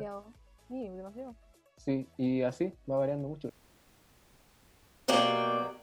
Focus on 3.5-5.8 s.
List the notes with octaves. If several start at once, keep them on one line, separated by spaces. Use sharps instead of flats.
B2 F#3 A#3 D5 G5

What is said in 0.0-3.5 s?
demasiado sí, demasiado Sí, y así va variando mucho.